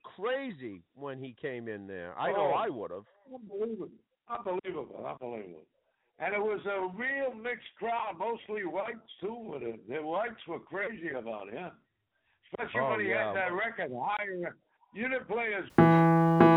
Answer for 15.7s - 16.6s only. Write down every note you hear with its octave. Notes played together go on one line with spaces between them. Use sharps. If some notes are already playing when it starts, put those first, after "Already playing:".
E3
E3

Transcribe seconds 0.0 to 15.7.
crazy when he came in there. I know Oh. I would have. Unbelievable. Unbelievable. Unbelievable. And it was a real mixed crowd, mostly whites too with it. The whites were crazy about him. Especially Oh, when he yeah. had that record higher unit players